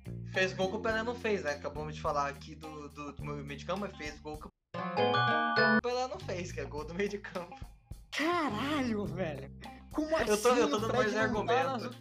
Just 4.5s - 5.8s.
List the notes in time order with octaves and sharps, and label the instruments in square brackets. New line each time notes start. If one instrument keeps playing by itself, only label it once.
[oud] F3 F#3
[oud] A2 G#3 B3 [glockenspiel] G#5 G7
[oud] B2 [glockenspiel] D6 F#6
[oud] A#3 D#4
[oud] C#3 A3 B4 [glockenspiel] F#6 A6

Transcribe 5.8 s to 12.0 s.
Pelé não fez, que é gol do meio de campo. Caralho, velho. Como assim Eu tô- eu tô dando mais tá argumento.